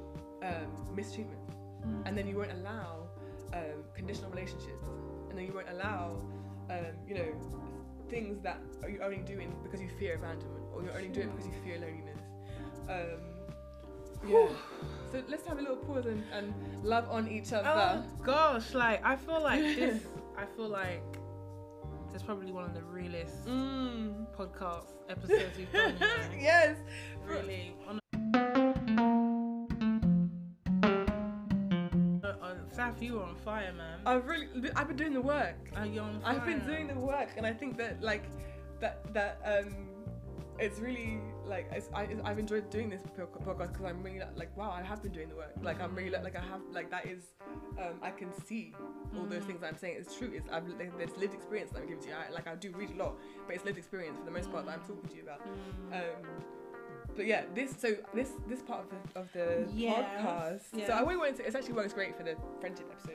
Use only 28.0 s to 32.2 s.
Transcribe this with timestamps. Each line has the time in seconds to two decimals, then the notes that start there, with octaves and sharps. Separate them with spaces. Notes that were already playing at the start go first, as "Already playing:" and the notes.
28.13 A3
28.34 B3
28.55 C4
28.76 B3
28.87 A3
28.97 A#3
29.70 A#3
29.81 A3
30.02 F3
30.66 F#3
30.83 G#3
30.87 G3
31.08 G#3
31.50 G3
31.71 F3
31.92 F3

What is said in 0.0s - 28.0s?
um, mistreatment. And then you won't allow um, conditional relationships. And then you won't allow um, you know things that you're only doing because you fear abandonment or you're only doing it because you fear loneliness. Um, yeah so let's have a little pause and, and love on each other Oh gosh, like I feel like this. I feel like it's probably one of the realest mm. podcast episodes we've done. Yes Really, on